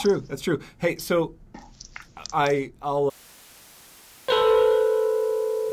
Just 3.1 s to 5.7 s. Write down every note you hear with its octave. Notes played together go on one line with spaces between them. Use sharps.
A4 B4 C5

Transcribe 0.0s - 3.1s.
true. That's true. Hey, so I I'll